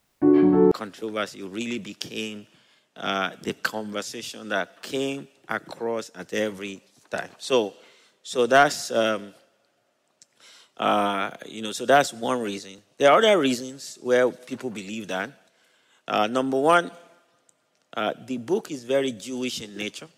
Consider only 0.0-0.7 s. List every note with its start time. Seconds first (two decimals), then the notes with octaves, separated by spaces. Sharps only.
0.22 D3 D4 F#4
0.42 F#3
0.53 F#4 A4